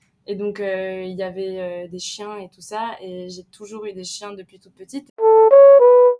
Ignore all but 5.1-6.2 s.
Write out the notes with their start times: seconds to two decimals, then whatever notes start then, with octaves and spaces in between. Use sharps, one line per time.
5.21 A4
5.51 C#5
5.80 B4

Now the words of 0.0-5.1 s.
Et donc, il y avait des chiens et tout ça. Et j'ai toujours eu des chiens depuis toute petite.